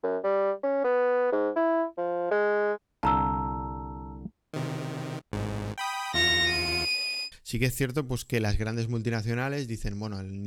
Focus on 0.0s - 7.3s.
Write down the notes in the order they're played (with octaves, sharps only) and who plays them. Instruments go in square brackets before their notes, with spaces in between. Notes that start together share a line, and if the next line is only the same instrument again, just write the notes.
[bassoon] F#2
G3
C#4
B3
G#2
E4
F3
G#3
[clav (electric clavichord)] C2 D3 F5 [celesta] A5 A#5 E6
[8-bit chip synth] C3 D#3
G#1 G#2
G5 B5 D#6
[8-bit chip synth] E2 F4 C#7 [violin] A#6 F7
[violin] D#7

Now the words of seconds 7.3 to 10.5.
Sí que es cierto pues, que las grandes multinacionales dicen, bueno, el